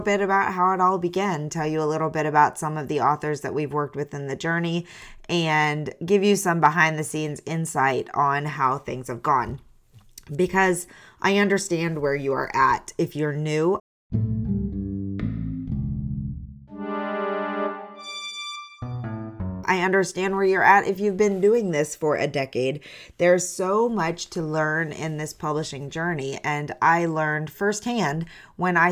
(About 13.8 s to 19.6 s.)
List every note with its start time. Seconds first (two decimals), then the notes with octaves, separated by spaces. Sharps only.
14.12 B1 A2 E3 A3
14.45 C#2 A2 G3
14.72 G2
15.21 A1 C4
15.67 E1 C#2
16.70 G3 G#3 D4
17.97 D6
18.82 B2
19.04 A2
19.40 F#2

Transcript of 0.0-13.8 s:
bit about how it all began tell you a little bit about some of the authors that we've worked with in the journey and give you some behind the scenes insight on how things have gone because I understand where you are at if you're new.